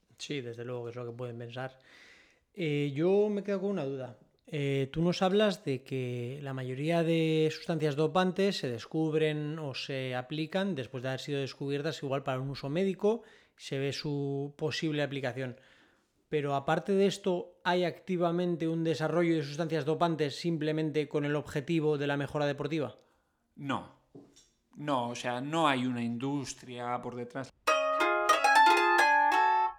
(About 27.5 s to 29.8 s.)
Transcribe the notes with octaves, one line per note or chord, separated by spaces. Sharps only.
C#4 D#5
F4 G#4
D#5
C#4 E5
G#5
A5
F4 G#4
A5
D4 G#5
F#4 A4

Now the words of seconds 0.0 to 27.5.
Sí, desde luego que es lo que pueden pensar. Eh, yo me quedo con una duda. Eh, tú nos hablas de que la mayoría de sustancias dopantes se descubren o se aplican después de haber sido descubiertas igual para un uso médico, se ve su posible aplicación. Pero aparte de esto, ¿hay activamente un desarrollo de sustancias dopantes simplemente con el objetivo de la mejora deportiva? No. No, o sea, no hay una industria por detrás.